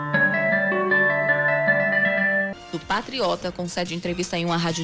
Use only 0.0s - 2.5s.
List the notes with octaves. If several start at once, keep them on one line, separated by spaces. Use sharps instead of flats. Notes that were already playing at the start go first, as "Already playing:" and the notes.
Already playing: D3
G3 C#5
E5
G3 D5
F#4
D3 D5
E5
D3 D5
E5
G3 D5
E5
D5
G3 E5
D5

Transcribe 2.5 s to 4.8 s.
do Patriota, concede entrevista em uma rádio